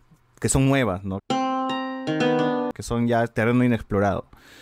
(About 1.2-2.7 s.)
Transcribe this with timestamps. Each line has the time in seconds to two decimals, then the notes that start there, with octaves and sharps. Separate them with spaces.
1.30 C4
1.69 A#5
2.07 D#3
2.20 B3
2.39 D4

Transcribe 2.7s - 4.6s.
Que son ya terreno inexplorado.